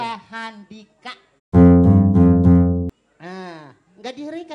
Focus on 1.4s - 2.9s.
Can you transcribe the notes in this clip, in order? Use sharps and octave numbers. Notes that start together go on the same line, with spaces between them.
F2
G2
F2
F2